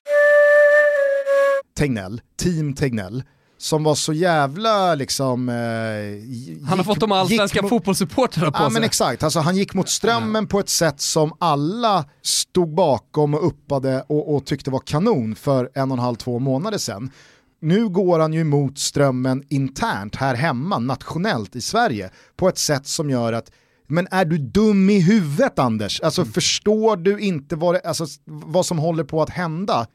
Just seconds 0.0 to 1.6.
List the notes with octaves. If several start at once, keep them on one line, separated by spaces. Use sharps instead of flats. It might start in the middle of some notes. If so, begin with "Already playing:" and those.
D5
C#5
C#5